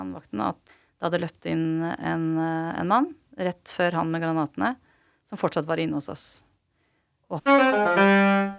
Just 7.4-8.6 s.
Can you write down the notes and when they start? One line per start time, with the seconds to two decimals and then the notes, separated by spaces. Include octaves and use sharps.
7.46 C#4
7.59 C4
7.72 G#3
7.85 F3
7.97 G3